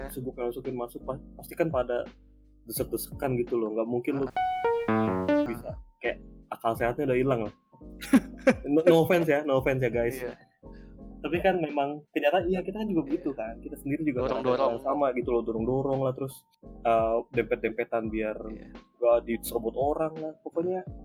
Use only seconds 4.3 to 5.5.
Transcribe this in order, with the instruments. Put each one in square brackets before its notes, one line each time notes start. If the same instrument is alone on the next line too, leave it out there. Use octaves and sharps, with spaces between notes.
[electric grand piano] F#5
A#4
A2
F#2
D4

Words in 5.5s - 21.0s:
bisa kayak akal sehatnya udah hilang lah no, no offense ya no offense ya guys Iya. tapi kan memang kenyataan iya kita kan juga begitu kan kita sendiri juga Dorong-dorong. kadang-kadang sama gitu loh dorong-dorong lah terus uh, dempet-dempetan biar Iya. gak diserobot orang lah pokoknya